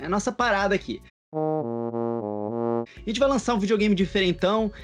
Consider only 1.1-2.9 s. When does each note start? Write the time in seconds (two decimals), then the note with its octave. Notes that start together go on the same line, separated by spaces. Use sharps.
1.34 D#3
1.63 A#2
1.92 A#2
2.20 G#2
2.50 A#2